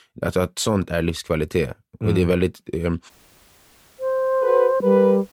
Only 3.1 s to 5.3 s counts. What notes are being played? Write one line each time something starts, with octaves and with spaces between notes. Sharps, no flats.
C5
F#4 A4 B4
G3 A#4 B4